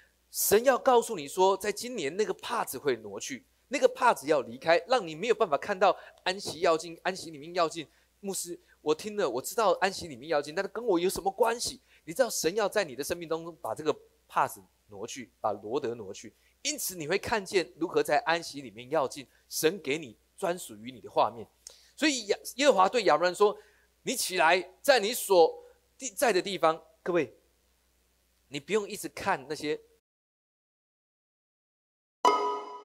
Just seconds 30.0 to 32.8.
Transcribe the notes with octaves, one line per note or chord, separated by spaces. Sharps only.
G#4 B5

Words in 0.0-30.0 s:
神要告诉你说，在今年那个帕子会挪去，那个帕子要离开，让你没有办法看到安息要进，安息里面要进。牧师，我听了，我知道安息里面要进，但是跟我有什么关系？你知道神要在你的生命当中把这个。帕子挪去，把罗德挪去，因此你会看见如何在安息里面要进神给你专属于你的画面。所以亚耶和华对亚伯兰说：“你起来，在你所地在的地方，各位，你不用一直看那些